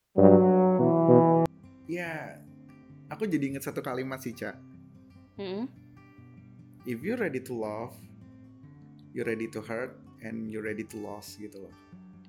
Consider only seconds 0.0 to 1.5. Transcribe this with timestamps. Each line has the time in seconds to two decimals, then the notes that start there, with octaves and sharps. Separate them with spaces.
0.18 G2 F#3
0.78 B2 E3
1.08 B2